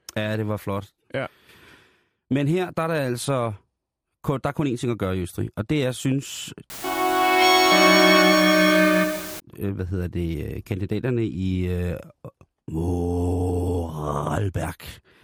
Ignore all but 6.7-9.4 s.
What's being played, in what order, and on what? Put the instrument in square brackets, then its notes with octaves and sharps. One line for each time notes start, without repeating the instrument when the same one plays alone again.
[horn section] C#4 E4 F#4
[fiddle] C#6
[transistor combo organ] F#3 D5 [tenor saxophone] D#4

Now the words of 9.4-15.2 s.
øh, hvad hedder det, øh, kandidaterne i øh, Vorarlberg,